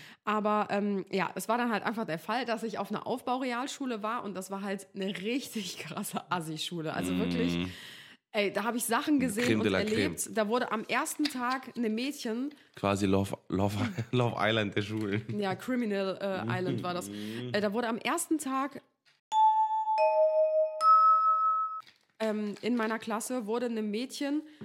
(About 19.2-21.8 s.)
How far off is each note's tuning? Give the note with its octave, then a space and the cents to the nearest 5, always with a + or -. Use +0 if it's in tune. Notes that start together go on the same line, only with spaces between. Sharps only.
A5 -15
D#5 +10
E6 -35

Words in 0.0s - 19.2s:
Aber ähm, ja, es war dann halt einfach der Fall, dass ich auf einer Aufbaurealschule war und das war halt eine richtig krasse Assi-Schule. Also wirklich, ey, da habe ich Sachen gesehen Creme und erlebt. Da wurde am ersten Tag eine Mädchen, Quasi Love, Love, Love Island der Schulen. ja, Criminal äh, Island war das, äh, da wurde am ersten Tag